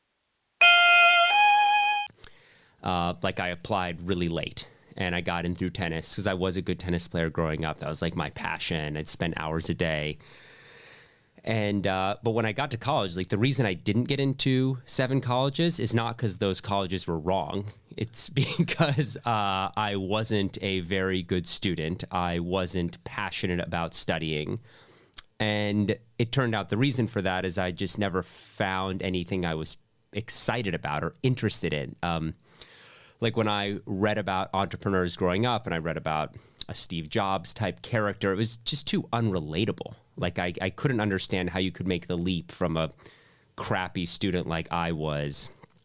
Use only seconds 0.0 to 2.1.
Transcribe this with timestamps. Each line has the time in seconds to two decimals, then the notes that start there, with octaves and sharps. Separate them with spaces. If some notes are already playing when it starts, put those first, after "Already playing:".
0.61 F5 D#7 G7
1.33 G#5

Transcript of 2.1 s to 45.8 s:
Uh, like I applied really late, and I got in through tennis because I was a good tennis player growing up. That was like my passion. I'd spend hours a day. And uh, but when I got to college, like the reason I didn't get into seven colleges is not because those colleges were wrong. It's because uh, I wasn't a very good student. I wasn't passionate about studying. And it turned out the reason for that is I just never found anything I was excited about or interested in. Um, like when I read about entrepreneurs growing up and I read about a Steve Jobs type character, it was just too unrelatable. Like I, I couldn't understand how you could make the leap from a crappy student like I was